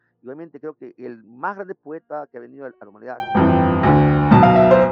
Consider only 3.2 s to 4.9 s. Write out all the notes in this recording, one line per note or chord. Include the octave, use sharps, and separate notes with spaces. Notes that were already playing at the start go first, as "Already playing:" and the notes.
Already playing: G5
G1 F2 E3
D2 D3
B1 B2 A5
F5
E5
C5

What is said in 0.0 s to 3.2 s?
Y obviamente creo que el más grande poeta que ha venido a la humanidad ha